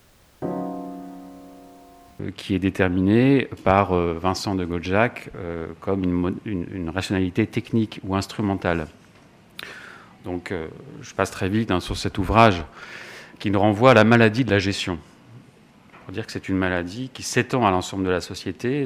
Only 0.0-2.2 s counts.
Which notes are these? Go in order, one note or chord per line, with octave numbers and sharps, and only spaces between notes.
F3 F#3 B3 C#4 D#4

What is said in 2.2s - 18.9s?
qui est déterminé par euh, Vincent de Goldjac euh, comme une, rationalité technique ou instrumentale. Donc je passe très vite hein, sur cet ouvrage qui nous renvoie à la maladie de la gestion. Pour dire que c'est une maladie qui s'étend à l'ensemble de la société.